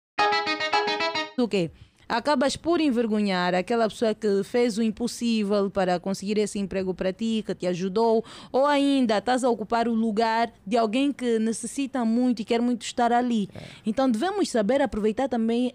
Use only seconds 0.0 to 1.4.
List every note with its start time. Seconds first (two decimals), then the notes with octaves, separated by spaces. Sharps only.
0.19 D#4 G#4
0.32 E4
0.47 D#4
0.60 D#4
0.73 E4 G#4
0.88 D#4
1.00 E4
1.15 D#4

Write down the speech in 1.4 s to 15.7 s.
o quê? Acabas por envergonhar aquela pessoa que fez o impossível para conseguir esse emprego para ti, que te ajudou, ou ainda estás a ocupar o lugar de alguém que necessita muito e quer muito estar ali. Então devemos saber aproveitar também